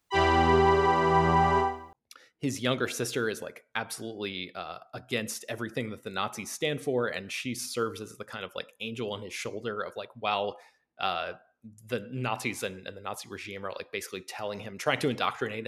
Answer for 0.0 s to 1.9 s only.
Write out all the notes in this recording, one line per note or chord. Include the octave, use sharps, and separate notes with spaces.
E2 G4 B5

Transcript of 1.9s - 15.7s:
his younger sister is like absolutely uh, against everything that the Nazis stand for, and she serves as the kind of like angel on his shoulder of like, while uh, the Nazis and, and the Nazi regime are like basically telling him, trying to indoctrinate